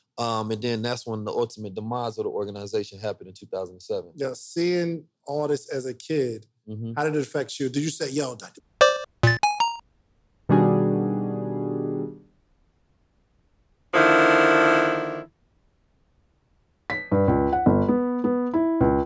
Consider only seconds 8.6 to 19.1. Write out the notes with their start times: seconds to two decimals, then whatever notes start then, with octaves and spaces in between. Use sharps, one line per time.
8.81 C5 D5 D6
9.23 A#2 A6
9.43 G#5
9.60 A#5
10.49 B2 D#3 G3 D4 F#4 G#4
13.94 D3 D#3 F3 A#3 E4
16.90 B6
17.12 G2
17.28 C#2
17.53 F#5
17.66 G1
17.88 B3
18.24 B3
18.54 E4
18.81 C#2